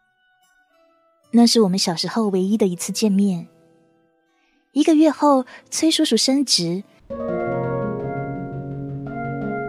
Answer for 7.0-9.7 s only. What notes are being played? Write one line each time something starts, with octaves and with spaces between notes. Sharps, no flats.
A#3 C#5
D#5
F3 F5
C#5
C3
A#4
C3 C#5
G#3
C#3 F5
C#3
F#3
C#3
C#3
C#3
A#3 F5
C#3
G#3 F5